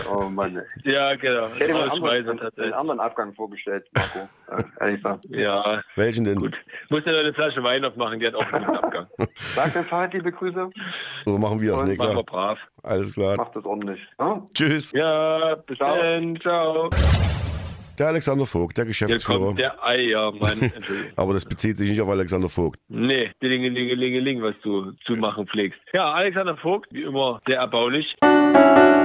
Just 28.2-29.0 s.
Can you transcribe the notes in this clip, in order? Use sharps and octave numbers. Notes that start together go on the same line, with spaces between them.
D4 F#4
C#4 E4
D4 F#4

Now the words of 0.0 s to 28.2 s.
Oh Mann. Ja, genau. Ich hätte mir einen anderen, einen tatsächlich. anderen Abgang vorgestellt, Marco. Äh, ehrlich gesagt. Ja, Welchen denn? gut. Muss ja noch eine Flasche Wein aufmachen, die hat auch einen guten Abgang. Sag den Fahrrad liebe Grüße. So machen wir. Und Nee, Machen wir klar. brav. Alles klar. Macht das ordentlich. Ja? Tschüss. Ja, bis Ciao. dann. Ciao. Der Alexander Vogt, der Hier Geschäftsführer. kommt der Eiermann. Entschuldigung. Aber das bezieht sich nicht auf Alexander Vogt. Nee, Dingelingelingeling, was du zu machen pflegst. Ja, Alexander Vogt, wie immer sehr erbaulich.